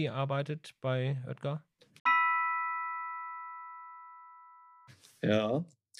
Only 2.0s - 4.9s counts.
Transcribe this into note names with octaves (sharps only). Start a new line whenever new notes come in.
B5 E6 B6 D#7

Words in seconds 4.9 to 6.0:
Ja.